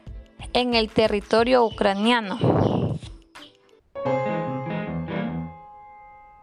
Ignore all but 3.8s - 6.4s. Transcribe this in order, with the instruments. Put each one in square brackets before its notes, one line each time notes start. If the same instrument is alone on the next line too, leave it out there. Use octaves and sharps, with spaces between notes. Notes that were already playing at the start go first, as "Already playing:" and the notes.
[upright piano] C#5
[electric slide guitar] C3 [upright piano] G#4 C5
[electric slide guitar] E3 G#3
C3
E3 G#3
E2
E3 G3 A#3
E2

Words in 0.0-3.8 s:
en el territorio ucraniano.